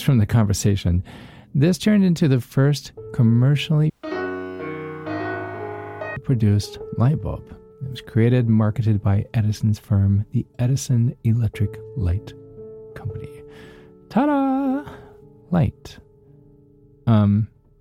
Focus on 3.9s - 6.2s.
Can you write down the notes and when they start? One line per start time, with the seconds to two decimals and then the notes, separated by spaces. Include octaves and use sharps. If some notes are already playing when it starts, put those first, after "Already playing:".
4.03 D#4
4.11 F#2 F#4
4.59 D#3
5.06 G#1 D#4
5.20 F#4
5.33 D#4
5.53 G#3
6.01 D#5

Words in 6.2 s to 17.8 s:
produced light bulb. It was created and marketed by Edison's firm, the Edison Electric Light Company. Ta da! Light. Um,